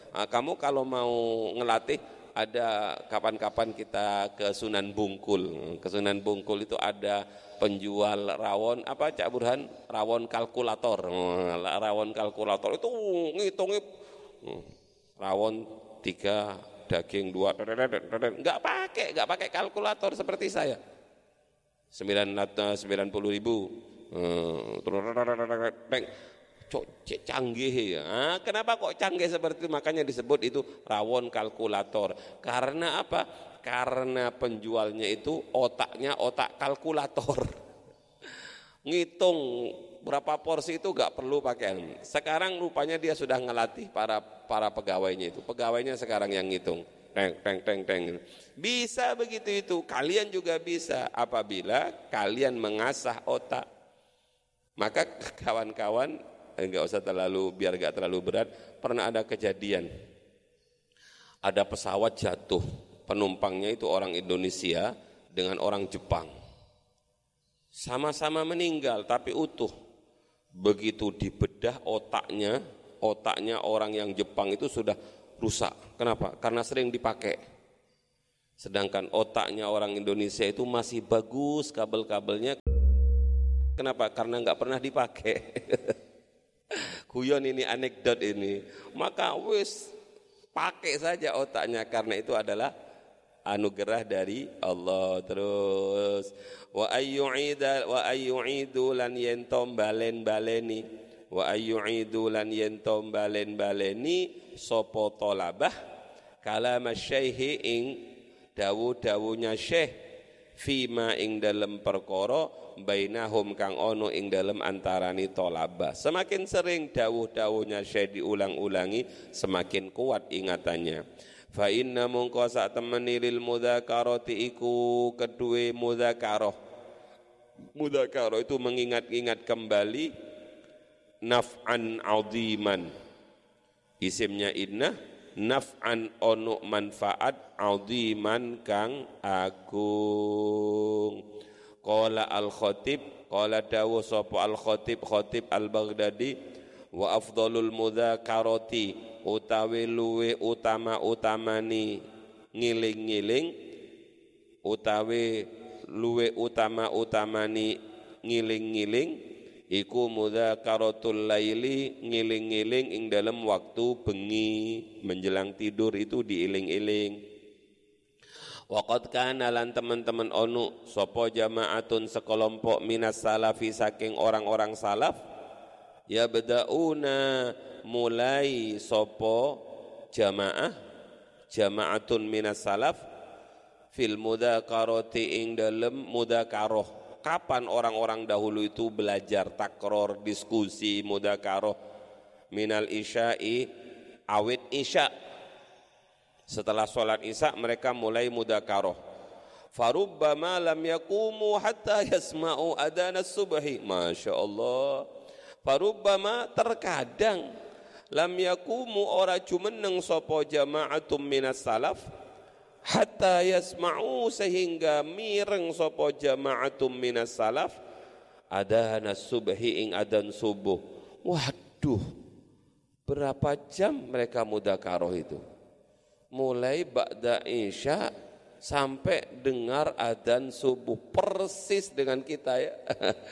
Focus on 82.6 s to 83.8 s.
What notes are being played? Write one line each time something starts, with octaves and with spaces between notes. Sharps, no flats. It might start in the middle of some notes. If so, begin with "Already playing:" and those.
C2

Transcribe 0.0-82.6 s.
Nah, kamu kalau mau ngelatih, ada kapan-kapan kita ke Sunan Bungkul. Ke Sunan Bungkul itu ada penjual rawon apa Cak Burhan? Rawon kalkulator. Rawon kalkulator itu ngitungnya hmm, rawon tiga daging dua nggak pakai nggak pakai kalkulator seperti saya sembilan sembilan puluh ribu Hmm, cok canggih ya. Nah, kenapa kok canggih seperti itu? Makanya disebut itu rawon kalkulator. Karena apa? Karena penjualnya itu otaknya otak kalkulator. Ngitung berapa porsi itu gak perlu pakai Sekarang rupanya dia sudah ngelatih para para pegawainya itu. Pegawainya sekarang yang ngitung. Teng, teng, teng, teng. Bisa begitu itu. Kalian juga bisa apabila kalian mengasah otak. Maka kawan-kawan enggak usah terlalu biar enggak terlalu berat, pernah ada kejadian. Ada pesawat jatuh, penumpangnya itu orang Indonesia dengan orang Jepang. Sama-sama meninggal tapi utuh. Begitu dibedah otaknya, otaknya orang yang Jepang itu sudah rusak. Kenapa? Karena sering dipakai. Sedangkan otaknya orang Indonesia itu masih bagus kabel-kabelnya.